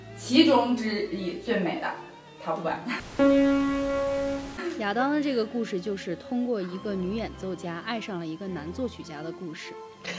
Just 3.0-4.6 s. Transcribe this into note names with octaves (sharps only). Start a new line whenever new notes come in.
C#4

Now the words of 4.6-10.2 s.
亚当的这个故事就是通过一个女演奏家爱上了一个男作曲家的故事。